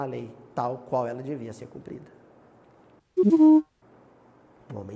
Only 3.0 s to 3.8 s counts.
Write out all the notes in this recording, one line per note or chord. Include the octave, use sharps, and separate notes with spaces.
F#4
G#3
E4
D#4